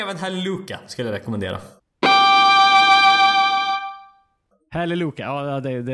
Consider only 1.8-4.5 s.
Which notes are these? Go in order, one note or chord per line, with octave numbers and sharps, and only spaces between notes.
G5 D6